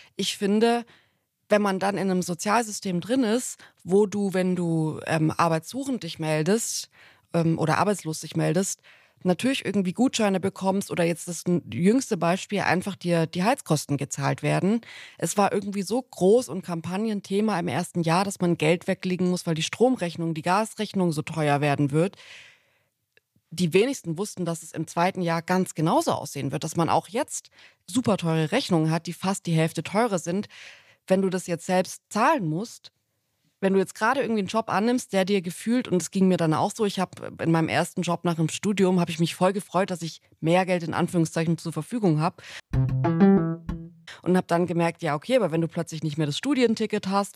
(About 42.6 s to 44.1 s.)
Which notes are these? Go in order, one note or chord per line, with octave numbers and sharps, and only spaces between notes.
C3
C3
E3
G3
E3
E3